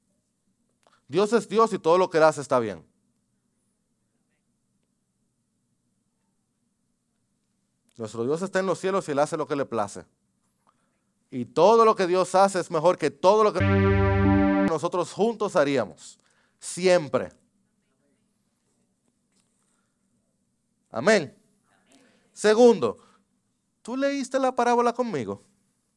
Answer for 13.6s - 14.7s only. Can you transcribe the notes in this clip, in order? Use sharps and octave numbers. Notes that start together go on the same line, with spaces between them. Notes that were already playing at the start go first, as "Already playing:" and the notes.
Already playing: G2 G3
D2
D4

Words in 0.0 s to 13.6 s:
Dios es Dios y todo lo que hace está bien. Nuestro Dios está en los cielos y Él hace lo que le place. Y todo lo que Dios hace es mejor que todo lo que